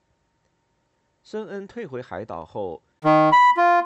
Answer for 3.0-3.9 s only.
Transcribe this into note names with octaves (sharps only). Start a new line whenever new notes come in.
D#3
B5
F4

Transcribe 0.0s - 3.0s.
孙恩退回海岛后，